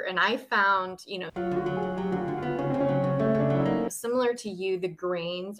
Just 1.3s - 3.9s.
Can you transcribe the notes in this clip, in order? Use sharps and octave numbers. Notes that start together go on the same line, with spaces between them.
F#3 F4
D3 F#4
F#3
G#4
F#3
F#3 G4
D3 F#4
F4
D3
B3 F4
C#3 C#4
C#3 C4
C#4
F#3
C#3
C#3 A3
C#3
D4
F#3
E4
D#4
A#3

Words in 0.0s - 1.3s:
And I found, you know,